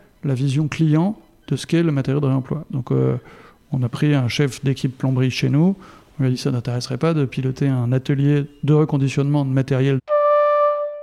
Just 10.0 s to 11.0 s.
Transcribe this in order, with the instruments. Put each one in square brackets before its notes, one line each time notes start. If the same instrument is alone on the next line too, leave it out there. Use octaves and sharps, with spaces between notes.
[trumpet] D5